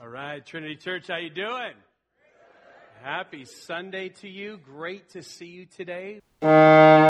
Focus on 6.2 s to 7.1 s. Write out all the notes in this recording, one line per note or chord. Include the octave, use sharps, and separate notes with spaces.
D#3